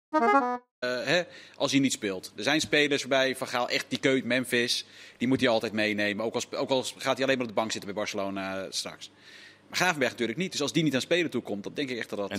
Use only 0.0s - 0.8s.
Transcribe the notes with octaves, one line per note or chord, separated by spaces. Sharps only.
D#4
A#3
G#4
C#4
B3